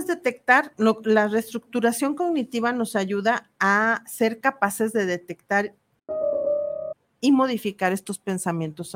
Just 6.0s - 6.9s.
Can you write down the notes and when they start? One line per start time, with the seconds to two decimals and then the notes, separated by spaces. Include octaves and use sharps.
6.09 D#5
6.21 D5
6.33 C#5
6.44 D5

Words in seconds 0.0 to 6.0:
es detectar, la reestructuración cognitiva nos ayuda a ser capaces de detectar